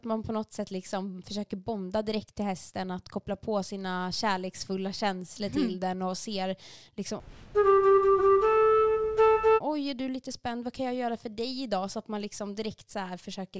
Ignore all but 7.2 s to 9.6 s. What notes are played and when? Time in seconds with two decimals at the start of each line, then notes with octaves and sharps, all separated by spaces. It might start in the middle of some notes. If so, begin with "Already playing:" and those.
7.55 G#4
7.64 G4
7.83 G4
8.03 G4
8.18 F#4
8.22 G4
8.41 A4
9.17 A4
9.43 A4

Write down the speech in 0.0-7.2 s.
man på något sätt liksom försöker bonda direkt till hästen, att koppla på sina kärleksfulla känslor till mm. den och ser liksom